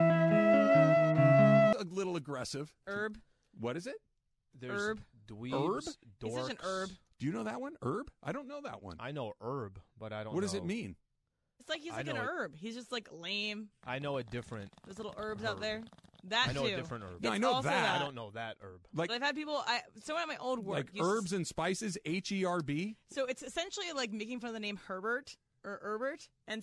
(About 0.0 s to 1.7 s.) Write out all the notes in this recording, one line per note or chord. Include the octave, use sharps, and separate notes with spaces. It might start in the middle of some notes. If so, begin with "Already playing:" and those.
Already playing: E3 E5
E4
G#3 E5
C#4
D#3
D#3
C#3 E5
G#3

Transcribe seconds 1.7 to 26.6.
a little aggressive. Herb. What is it? There's Herb. Dweebs, Herb? He's such an herb. Do you know that one? Herb? I don't know that one. I know herb, but I don't. Know. What does it mean? It's like he's I like an know it. herb. He's just like lame. I know a different. There's little herbs out there. That I know too. a different herb. No, I It's know also that. I don't know that herb. Like But I've had people. I someone at my old work. like used to- herbs and spices. H E R B. So it's essentially like making fun of the name Herbert or Herbert. And